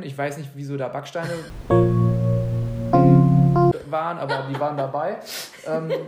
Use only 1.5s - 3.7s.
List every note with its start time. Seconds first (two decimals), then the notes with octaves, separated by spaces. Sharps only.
1.70 A#2 F3 A#3 C#5
2.93 C#3 F3 C4 F4
3.56 F4